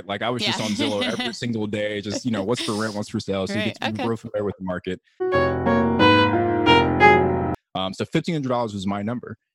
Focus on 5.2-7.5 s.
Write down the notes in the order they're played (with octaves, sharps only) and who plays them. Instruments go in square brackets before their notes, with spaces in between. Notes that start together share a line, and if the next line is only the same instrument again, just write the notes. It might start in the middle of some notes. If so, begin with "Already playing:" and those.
Already playing: [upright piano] F#4
[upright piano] F1 [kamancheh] C#5
[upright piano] A#3 [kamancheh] C#5
[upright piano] G#2 [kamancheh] B4
[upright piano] F4
[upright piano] F1 [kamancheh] A#4
[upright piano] F#3 [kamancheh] G#4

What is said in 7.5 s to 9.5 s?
Um, so $1,500 was my number.